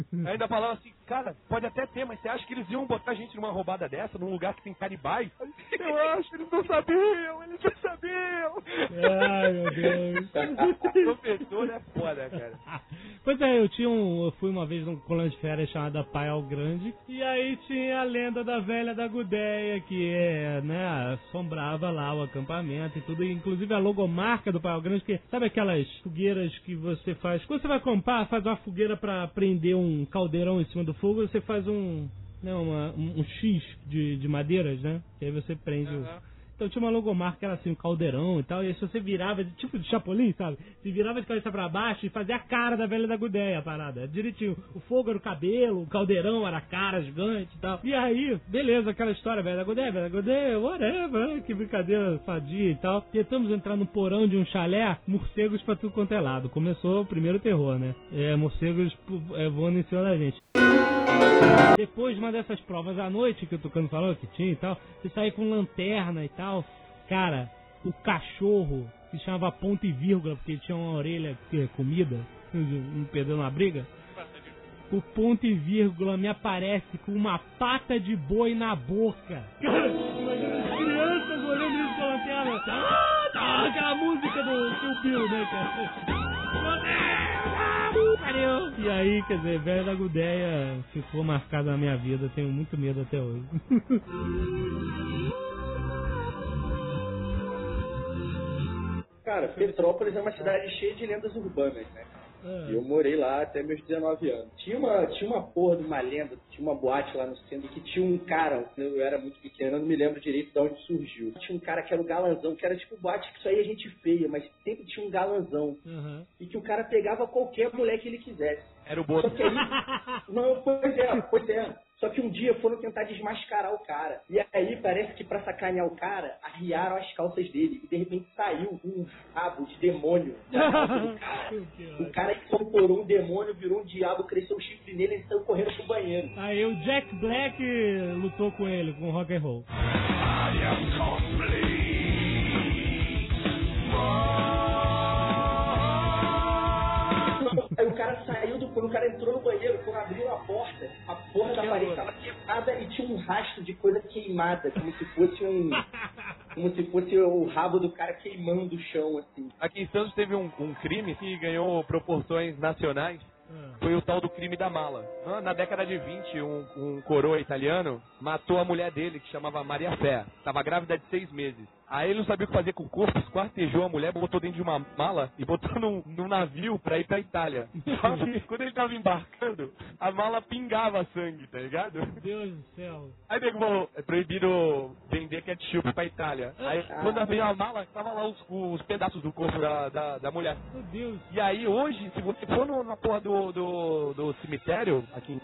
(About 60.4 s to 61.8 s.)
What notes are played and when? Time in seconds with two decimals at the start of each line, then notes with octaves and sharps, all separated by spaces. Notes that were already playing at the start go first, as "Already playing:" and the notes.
60.55 B3 F#4 C5
60.71 C#4
61.07 B3 D4 F4 C5 F#5
61.20 F#4 A4 C5
61.41 F1 A#1 D3 A3 F4 G6
61.57 A3 D#4 F#4 C5 F5 G5